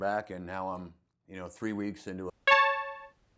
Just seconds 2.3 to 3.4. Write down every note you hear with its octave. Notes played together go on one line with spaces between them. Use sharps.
C#5 A5